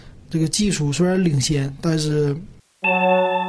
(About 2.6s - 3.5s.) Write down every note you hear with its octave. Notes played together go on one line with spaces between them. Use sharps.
F#3 A5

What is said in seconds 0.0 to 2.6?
这个技术虽然领先，但是